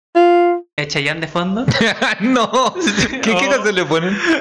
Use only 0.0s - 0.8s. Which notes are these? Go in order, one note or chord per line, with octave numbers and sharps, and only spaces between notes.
F4